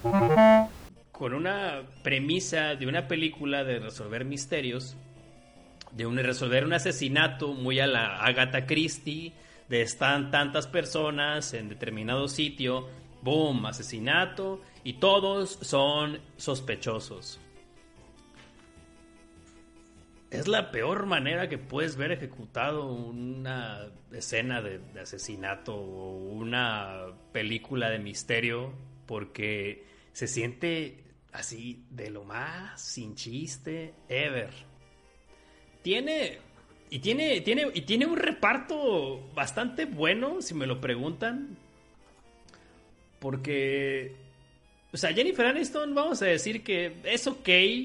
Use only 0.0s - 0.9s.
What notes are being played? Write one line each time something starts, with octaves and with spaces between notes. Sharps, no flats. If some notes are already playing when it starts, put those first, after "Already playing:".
A#2
G3
A#2
D#3
A3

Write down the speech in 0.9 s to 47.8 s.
con una premisa de una película de resolver misterios de resolver un asesinato muy a la Agatha Christie, de están tantas personas en determinado sitio, boom, asesinato, y todos son sospechosos. Es la peor manera que puedes ver ejecutado una escena de asesinato o una película de misterio porque se siente así de lo más sin chiste ever tiene y tiene, tiene, y tiene un reparto bastante bueno, si me lo preguntan. Porque, o sea, Jennifer Aniston, vamos a decir que es ok,